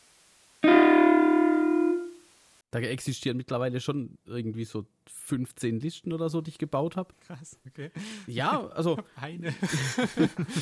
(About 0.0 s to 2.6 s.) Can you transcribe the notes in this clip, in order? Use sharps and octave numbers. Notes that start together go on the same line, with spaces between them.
D#4 F4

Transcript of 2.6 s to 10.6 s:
da existieren mittlerweile schon irgendwie so 15 Listen oder so, die ich gebaut habe. Krass, okay. Ja, also Eine.